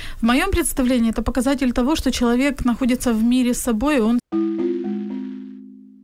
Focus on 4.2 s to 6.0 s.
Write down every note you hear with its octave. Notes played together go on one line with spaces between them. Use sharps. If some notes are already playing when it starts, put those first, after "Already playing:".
G#3 E4
C4 F4
G#3
C4